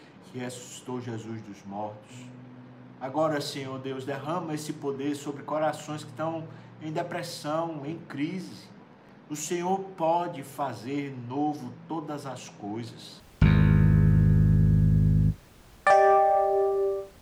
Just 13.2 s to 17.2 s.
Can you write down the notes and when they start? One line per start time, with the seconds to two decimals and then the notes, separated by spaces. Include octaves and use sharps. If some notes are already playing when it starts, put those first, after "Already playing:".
13.41 G#1 E2
15.87 G4 D5 D#5 G5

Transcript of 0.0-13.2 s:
que ressuscitou Jesus dos mortos. Agora, Senhor Deus, derrama esse poder sobre corações que estão em depressão, em crise. O Senhor pode fazer novo todas as coisas,